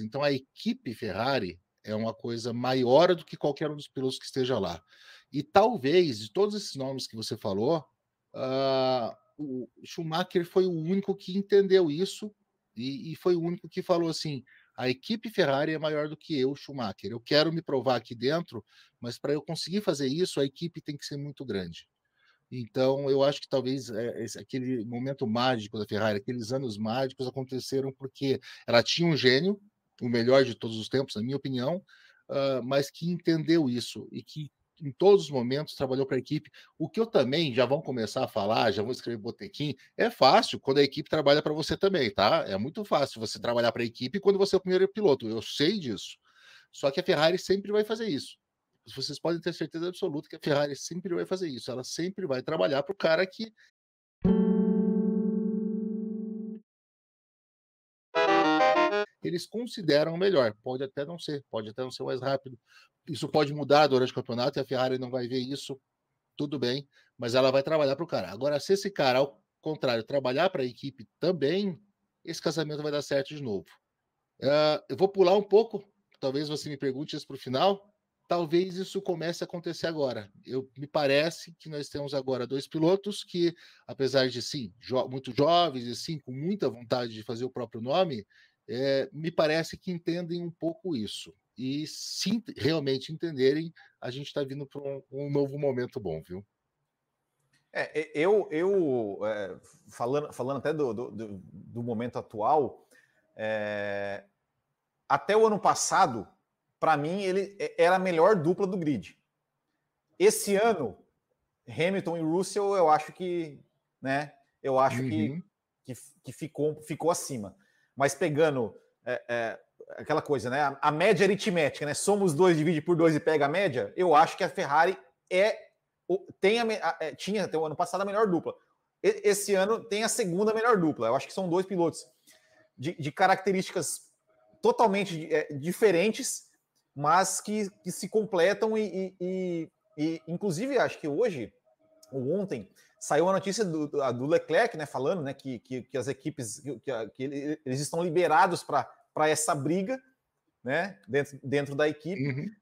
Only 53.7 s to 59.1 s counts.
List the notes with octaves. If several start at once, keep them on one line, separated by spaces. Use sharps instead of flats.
F#3 G3 A3
G#4 B4 E5
E3 G4 D5
D#3 A#4
C5 D#5 G5
D#4 F4
G#3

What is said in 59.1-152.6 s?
eles consideram melhor. Pode até não ser, pode até não ser mais rápido. Isso pode mudar durante o campeonato e a Ferrari não vai ver isso. Tudo bem, mas ela vai trabalhar para o cara. Agora, se esse cara, ao contrário, trabalhar para a equipe também, esse casamento vai dar certo de novo. Uh, eu vou pular um pouco, talvez você me pergunte isso para o final, talvez isso comece a acontecer agora. Eu me parece que nós temos agora dois pilotos que, apesar de sim, jo muito jovens e sim com muita vontade de fazer o próprio nome, é, me parece que entendem um pouco isso. E se realmente entenderem, a gente está vindo para um, um, novo momento bom, viu? É, eu, eu é, falando, falando até do, do, do momento atual, é, até o ano passado, para mim, ele é, era a melhor dupla do grid. Esse ano, Hamilton e Russell, eu acho que, né? Eu acho uhum. que, que, que, ficou, ficou acima. Mas pegando é, é, aquela coisa, né? A, a, média aritmética, né? Somos dois, divide por dois e pega a média. Eu acho que a Ferrari é tem a, a, é, tinha até o ano passado a melhor dupla. Esse ano tem a segunda melhor dupla. Eu acho que são dois pilotos de, de características totalmente é, diferentes mas que, que se completam e, e, e, inclusive, acho que hoje, ou ontem, saiu a notícia do, do Leclerc, né, falando né, que, que, que as equipes, que, que eles estão liberados para essa briga, né, dentro, dentro da equipe. Uhum.